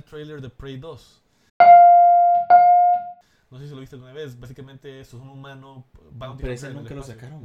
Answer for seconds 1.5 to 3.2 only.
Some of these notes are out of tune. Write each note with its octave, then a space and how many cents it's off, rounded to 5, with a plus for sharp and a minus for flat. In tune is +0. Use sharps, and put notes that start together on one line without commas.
F5 +0
F5 +25